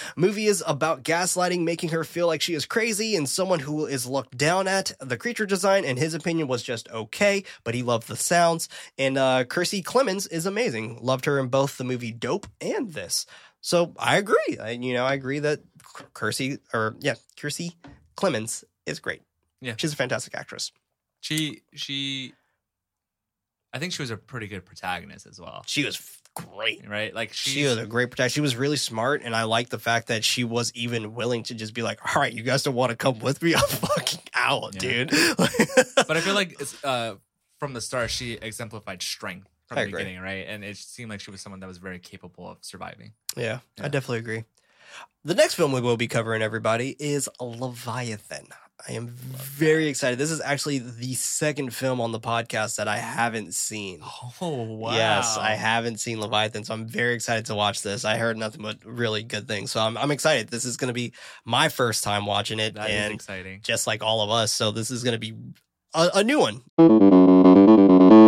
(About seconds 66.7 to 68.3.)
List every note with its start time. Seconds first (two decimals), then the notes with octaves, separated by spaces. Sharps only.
66.78 E3
66.89 A2
67.00 G2
67.11 F#2
67.27 F#2
67.44 F#2
67.55 G2
67.67 A2
67.77 G2
67.88 F#2
67.99 F#2
68.10 A2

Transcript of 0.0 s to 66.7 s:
Movie is about gaslighting, making her feel like she is crazy and someone who is looked down at. The creature design, in his opinion, was just okay, but he loved the sounds. And uh, Kirstie Clemons is amazing. Loved her in both the movie Dope and this. So I agree. I, you know, I agree that Kirstie or yeah, Kirstie Clemons is great. Yeah. she's a fantastic actress. She she I think she was a pretty good protagonist as well. She was f- great. Right? Like She was a great protector. She was really smart, and I like the fact that she was even willing to just be like, "All right, you guys don't want to come with me? I'm fucking out, Yeah. dude." but I feel like it's uh from the start she exemplified strength from I the agree. beginning, right? And it seemed like she was someone that was very capable of surviving. yeah, I definitely agree. The next film we will be covering, everybody, is Leviathan. I am very excited. This is actually the second film on the podcast that I haven't seen. Oh wow. Yes, I haven't seen Leviathan, so I'm very excited to watch this. I heard nothing but really good things, so I'm, I'm excited. This is going to be my first time watching it, That and exciting. just like all of us. So this is going to be a, a new one.